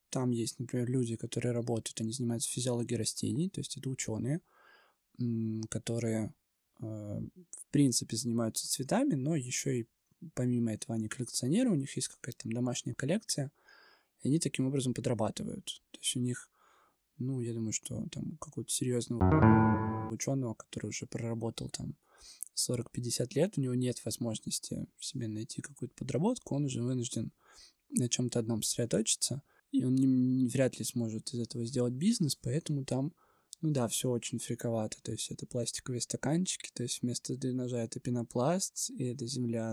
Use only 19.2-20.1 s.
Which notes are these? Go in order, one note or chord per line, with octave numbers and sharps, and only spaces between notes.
F#2
D#3
A2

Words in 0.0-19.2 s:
там есть, например, люди, которые работают, они занимаются физиологией растений, то есть это ученые, которые а, в принципе занимаются цветами, но еще и помимо этого они коллекционеры, у них есть какая-то там домашняя коллекция, и они таким образом подрабатывают. То есть у них, ну, я думаю, что там какого-то серьезного